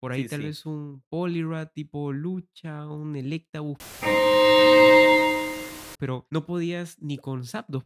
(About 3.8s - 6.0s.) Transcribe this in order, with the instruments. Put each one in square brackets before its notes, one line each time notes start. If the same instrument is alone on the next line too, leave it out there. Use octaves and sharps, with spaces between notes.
[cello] D#4 C5